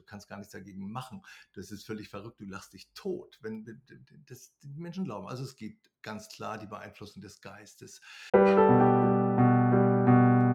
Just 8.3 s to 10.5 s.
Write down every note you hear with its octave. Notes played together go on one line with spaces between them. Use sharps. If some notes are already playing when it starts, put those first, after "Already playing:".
G3 B4
A4
B2
G4
G3
B2
G3
B2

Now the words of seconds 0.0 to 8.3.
Du kannst gar nichts dagegen machen. Das ist völlig verrückt. Du lachst dich tot, wenn das die Menschen glauben. Also es gibt ganz klar die Beeinflussung des Geistes.